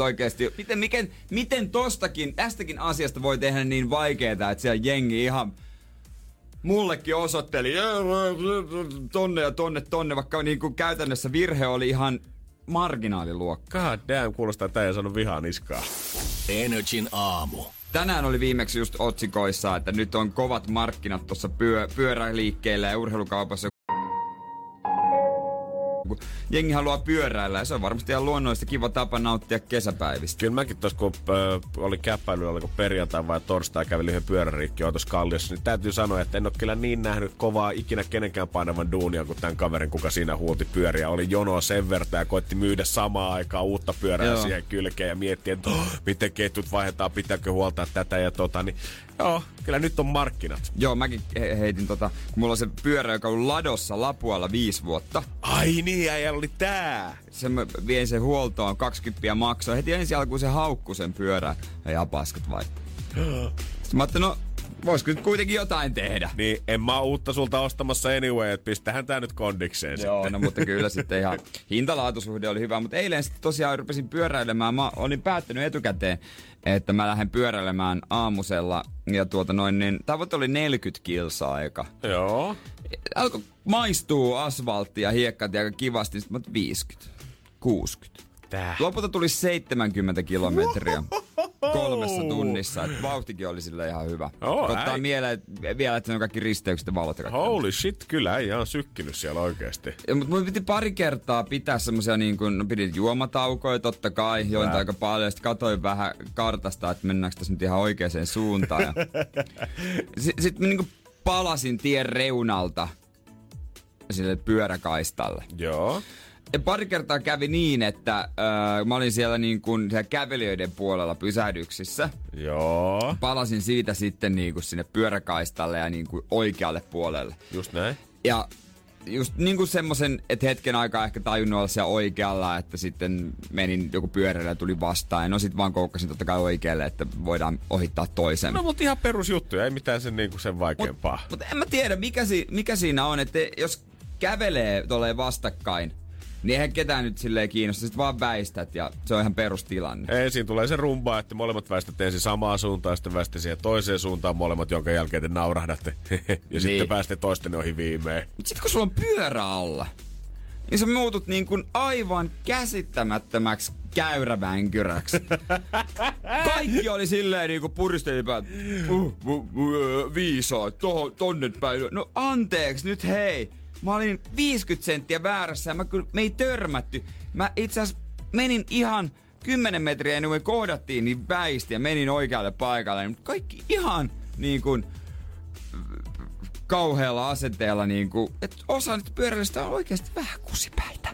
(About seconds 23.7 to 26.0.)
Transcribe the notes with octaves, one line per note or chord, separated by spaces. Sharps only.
A#5
G#5
G#5
C#5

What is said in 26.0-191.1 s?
kun jengi haluaa pyöräillä. Ja se on varmasti ihan luonnollista kiva tapa nauttia kesäpäivistä. Kyllä mäkin tuossa, kun ö, oli käppäilyllä, oliko perjantai vai torstai, kävin yhden pyöräriikki tuossa kalliossa, niin täytyy sanoa, että en ole kyllä niin nähnyt kovaa ikinä kenenkään painavan duunia kuin tämän kaverin, kuka siinä huuti pyöriä. Oli jonoa sen verran ja koitti myydä samaan aikaan uutta pyörää Joo. siihen kylkeen ja mietti, että oh, miten ketjut vaihdetaan, pitääkö huoltaa tätä ja tota, niin joo, kyllä nyt on markkinat. Joo, mäkin he- heitin tota, kun mulla on se pyörä, joka on ladossa Lapualla viisi vuotta. Ai niin, ja oli tää. Se mä vien sen huoltoon, 20 maksaa. Heti ensi alkuun se haukku sen pyörän ja paskat vaihtaa. Sitten mä ajattelin, no voisiko nyt kuitenkin jotain tehdä. Niin en mä oo uutta sulta ostamassa anyway, että pistähän tää nyt kondikseen Joo, sitten. no mutta kyllä sitten ihan hintalaatusuhde oli hyvä. Mutta eilen sitten tosiaan rupesin pyöräilemään. Mä olin päättänyt etukäteen, että mä lähden pyöräilemään aamusella. Ja tuota noin, niin tavoite oli 40 kilsaa aika. Joo. Alkoi maistuu asfaltti ja hiekkat aika kivasti. Sitten otin 50, 60. Tää. Lopulta tuli 70 kilometriä kolmessa tunnissa. Et vauhtikin oli sille ihan hyvä. Oo, Ottaa mieleen et vielä, että se on kaikki risteykset ja valot. Holy shit, kyllä ei on sykkinyt siellä oikeesti. Ja, mutta mun piti pari kertaa pitää semmosia niin kuin, no pidin juomataukoja totta kai, join aika paljon, sitten katsoin vähän kartasta, että mennäänkö tässä nyt ihan oikeaan suuntaan. Ja... Sitten sit niin palasin tien reunalta sille pyöräkaistalle. Joo. Pari kertaa kävi niin, että äh, mä olin siellä niin kuin siellä kävelijöiden puolella pysähdyksissä. Joo. Palasin siitä sitten niin kuin sinne pyöräkaistalle ja niin kuin oikealle puolelle. Just näin. Ja just niin kuin semmosen, että hetken aikaa ehkä tajunnut olla siellä oikealla, että sitten menin joku pyörällä ja tuli vastaan. No sit vaan koukkasin totta kai oikealle, että voidaan ohittaa toisen. No mutta ihan perusjuttuja, ei mitään sen, niinku sen vaikeampaa. Mutta mut en mä tiedä, mikä, si, mikä siinä on, että jos kävelee tolleen vastakkain, niin eihän ketään nyt silleen kiinnosta, sit vaan väistät ja se on ihan perustilanne. Ensin tulee se rumba, että molemmat väistätte ensin samaan suuntaan, sitten väistätte siihen toiseen suuntaan molemmat, jonka jälkeen te naurahdatte. ja niin. sitten pääsette toisten ohi viimein. Mut sit kun sulla on pyörä alla, niin sä muutut niin kuin aivan käsittämättömäksi käyrävänkyräksi. Kaikki oli silleen niinku puristeli päät. Uh, uh, uh, viisaa, tohon, tonne päin. No anteeksi nyt hei. Mä olin 50 senttiä väärässä ja mä kyllä, me ei törmätty. Mä itse asiassa menin ihan 10 metriä ennen kuin kohdattiin, niin väisti ja menin oikealle paikalle. Mutta kaikki ihan niin kuin kauhealla asenteella, niin kuin, että osa nyt pyöräilystä on oikeasti vähän kusipäitä.